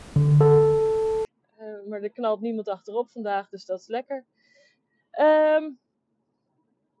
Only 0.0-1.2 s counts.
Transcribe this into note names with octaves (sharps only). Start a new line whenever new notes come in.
D3
A4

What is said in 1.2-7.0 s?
Eh, maar er knalt niemand achterop vandaag, dus dat is lekker. Um,